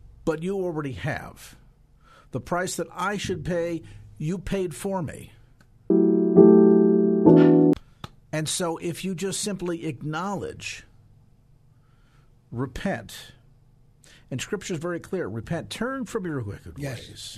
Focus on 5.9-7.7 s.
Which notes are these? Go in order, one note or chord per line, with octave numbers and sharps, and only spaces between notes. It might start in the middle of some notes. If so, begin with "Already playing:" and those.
Already playing: F#3 A3 E4 G4
F#3 A3 E4 G4
E3 B3 D4 F#4